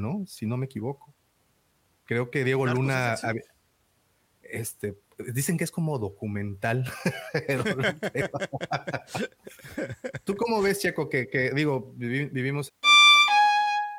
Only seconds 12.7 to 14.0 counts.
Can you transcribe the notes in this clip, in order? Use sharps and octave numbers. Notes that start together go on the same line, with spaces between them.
D6
G#5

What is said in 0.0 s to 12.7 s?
¿no? Si no me equivoco. Creo que Diego Luna, este, dicen que es como documental. ¿Tú cómo ves, Checo, que, digo, vivimos